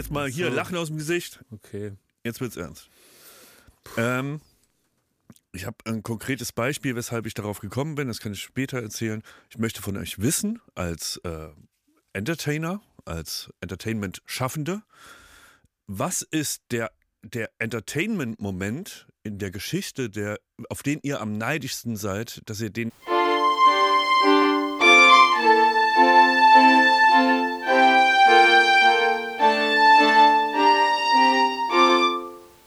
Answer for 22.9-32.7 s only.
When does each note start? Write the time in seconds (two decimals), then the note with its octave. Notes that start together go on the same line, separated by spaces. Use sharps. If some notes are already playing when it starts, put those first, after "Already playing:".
23.08 D4 F4 A4 C6
23.65 D4 G4
24.23 D4 G4
24.81 C4 F4 A4 D6
25.09 C6
25.38 A#3 E4 A4 A5
25.95 C4 F4 A4
26.53 C4 E4 A4
27.10 C4 F4 A4
27.68 C4 E4 G4 G5
28.26 A#3 F4 A4
28.82 A#3 F4 A4
29.40 A3 D4 A4 A5
29.98 A3 D4 A4
30.55 D4 G4 A#5
31.13 C4 G4
31.70 C4 F4 A4 D6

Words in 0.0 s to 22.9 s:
Jetzt mal hier Lachen aus dem Gesicht. Okay. Jetzt wird's ernst. Ähm, ich habe ein konkretes Beispiel, weshalb ich darauf gekommen bin. Das kann ich später erzählen. Ich möchte von euch wissen, als äh, Entertainer, als Entertainment-Schaffende, was ist der, der Entertainment-Moment in der Geschichte, der, auf den ihr am neidischsten seid, dass ihr den